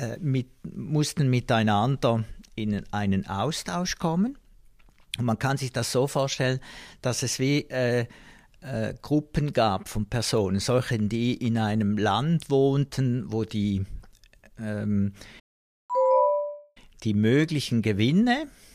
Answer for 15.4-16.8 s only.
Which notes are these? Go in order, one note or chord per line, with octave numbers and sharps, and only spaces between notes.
B5
C5
A5
B5
D5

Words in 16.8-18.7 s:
die möglichen Gewinne